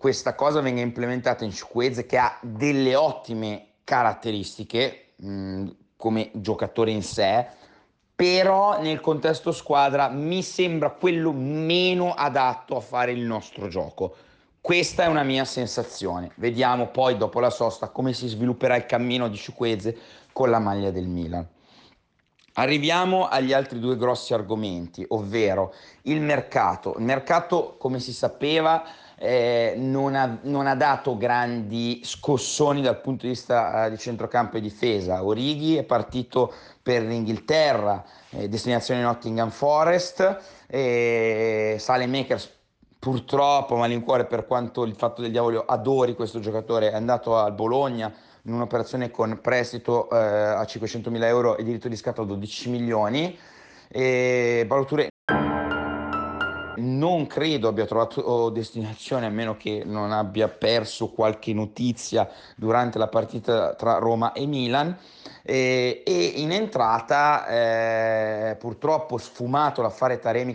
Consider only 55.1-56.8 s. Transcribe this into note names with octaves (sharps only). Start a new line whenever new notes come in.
E1 D2 D3 G6
F6
E6
F6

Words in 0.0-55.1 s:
questa cosa venga implementata in Squez che ha delle ottime caratteristiche mh, mm, come giocatore in sé, però nel contesto squadra mi sembra quello meno adatto a fare il nostro gioco. Questa è una mia sensazione. Vediamo poi dopo la sosta come si svilupperà il cammino di Ciuqueze con la maglia del Milan. Arriviamo agli altri due grossi argomenti, ovvero il mercato. Il mercato, come si sapeva, eh, non, ha, non, ha, dato grandi scossoni dal punto di vista eh, di centrocampo e difesa. Orighi è partito per l'Inghilterra, eh, destinazione Nottingham Forest, e Sale Makers purtroppo malincuore per quanto il fatto del diavolo adori questo giocatore, è andato al Bologna in un'operazione con prestito eh, a 500.000 euro e diritto di scatto a 12 milioni. E Baloture